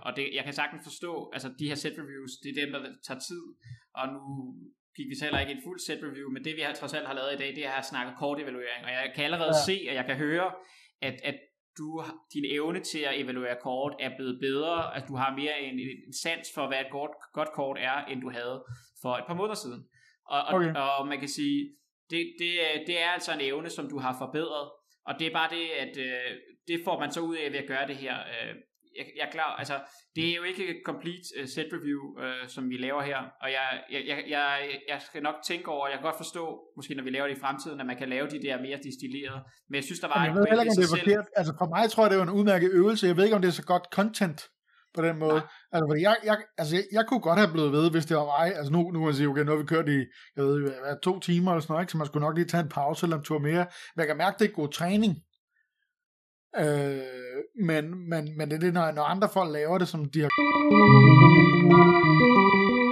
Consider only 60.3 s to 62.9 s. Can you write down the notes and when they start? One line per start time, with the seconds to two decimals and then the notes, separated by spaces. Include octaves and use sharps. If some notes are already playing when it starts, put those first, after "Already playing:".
Already playing: B5 D6
60.38 D4
60.55 D4
60.71 G#3 B5 D6
60.88 C3
61.04 D#3
61.21 F3
61.37 D3
61.53 F3
61.70 F4 B5 D6
61.86 F4
62.03 D#3
62.20 B3
62.36 G3
62.53 G3
62.69 B3